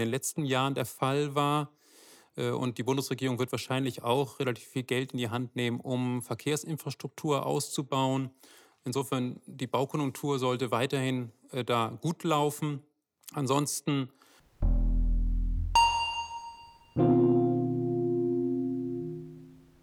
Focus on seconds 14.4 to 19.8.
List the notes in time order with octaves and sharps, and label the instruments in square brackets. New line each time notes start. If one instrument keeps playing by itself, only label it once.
[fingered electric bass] E1
[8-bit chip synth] A#5
[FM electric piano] B2 D#3 C4 F4